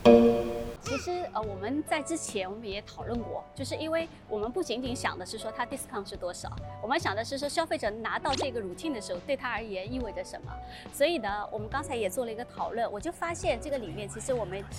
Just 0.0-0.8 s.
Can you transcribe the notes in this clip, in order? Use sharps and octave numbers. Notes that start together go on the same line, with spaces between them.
A#2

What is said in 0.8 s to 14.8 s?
其实呃，我们在之前我们也讨论过，就是因为我们不仅仅想的是说它 discount 是多少，我们想的是说消费者拿到这个 routine 的时候，对他而言意味着什么。所以呢，我们刚才也做了一个讨论，我就发现这个里面其实我们